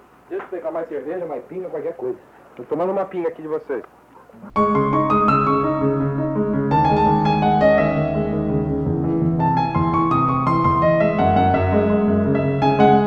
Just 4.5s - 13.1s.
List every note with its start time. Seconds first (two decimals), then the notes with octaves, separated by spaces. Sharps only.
4.56 G#3 C#6
4.74 C#3 C6
4.93 D#4 C#6
5.10 G#3 D#6
5.28 C#3 E6
5.46 C#3 C#6
5.63 D#4
5.81 C#3
6.00 C#3
6.18 D#4
6.36 G#3
6.53 C#3
6.71 D#2 A5
6.85 G#3 G#5
6.97 A5
7.06 D#2
7.24 G#3 G#5
7.42 G#3 F#5
7.61 C#4 D#5
7.78 D#2 E5
7.97 D#2
8.15 G#3
8.33 D#2
8.49 C#3
8.68 C#3
8.86 E2
9.04 E3
9.22 E2
9.39 C3 A5
9.57 E3 G#5
9.75 E2 C6
9.93 E3 C#6
10.11 C3 D#6
10.29 C3 C#6
10.47 E3 C6
10.64 E2 C6
10.82 E3 D#5
11.00 G#3 E5
11.19 F#2 F#5
11.36 F#2 F#5
11.54 F#2 E5
11.72 G#3
11.90 G#3
12.07 F#2
12.25 C#3
12.35 E5
12.44 C#3
12.62 C#3 G#5
12.79 G#3 F#5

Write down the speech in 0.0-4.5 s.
Deixa eu pegar mais cerveja, mais pinga, qualquer coisa. Tô tomando uma pinga aqui de vocês.